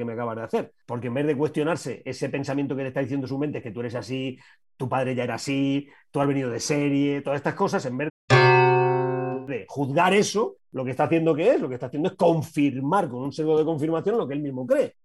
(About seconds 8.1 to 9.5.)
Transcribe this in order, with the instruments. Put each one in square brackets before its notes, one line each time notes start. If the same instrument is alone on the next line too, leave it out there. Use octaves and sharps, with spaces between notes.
[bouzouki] C3 F#4